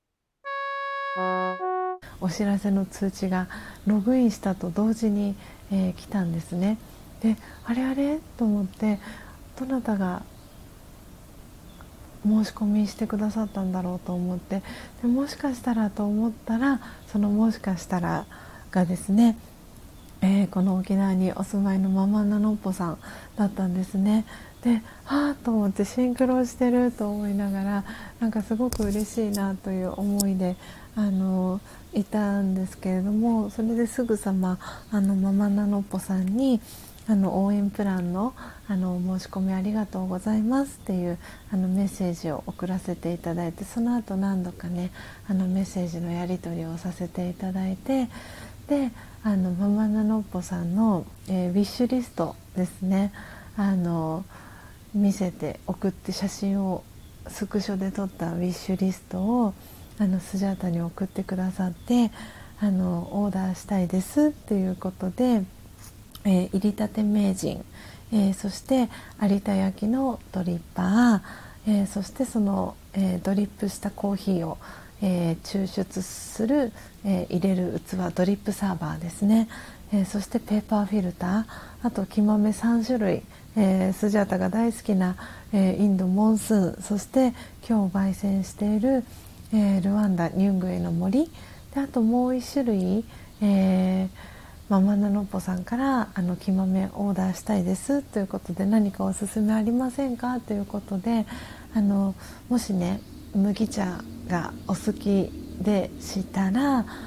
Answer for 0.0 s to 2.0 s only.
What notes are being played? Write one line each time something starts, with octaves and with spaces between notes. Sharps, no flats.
C#5
F#3
F#4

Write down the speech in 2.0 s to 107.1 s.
お知らせの通知がログインしたと同時に、えー、来たんですねであれあれと思ってどなたが申し込みしてくださったんだろうと思ってでもしかしたらと思ったらそのもしかしたらがですね、えー、この沖縄にお住まいのママナノッポさんだったんですね。ではあと思ってシンクロしてると思いながらなんかすごく嬉しいなという思いであのいたんですけれどもそれですぐさまあのママナノッポさんにあの応援プランのあの申し込みありがとうございますっていうあのメッセージを送らせていただいてその後何度かねあのメッセージのやり取りをさせていただいてであのママナノッポさんの、えー、ウィッシュリストですねあの見せて送って写真をスクショで撮ったウィッシュリストをあのスジャータに送ってくださってあのオーダーしたいですっていうことで、えー、入りたて名人、えー、そして有田焼のドリッパー、えー、そしてその、えドリップしたコーヒーを、え抽出する、え入れる器ドリップサーバーですね、えそしてペーパーフィルター あと木豆3種類、えスジャータが大好きな、えインドモンスーンそして今日焙煎している、えー、ルワンダニュングエの森。であともう1種類、えー、ママナノッポさんからあの木豆オーダーしたいですということで何かおすすめありませんか？ということであのもしね麦茶がお好きでしたら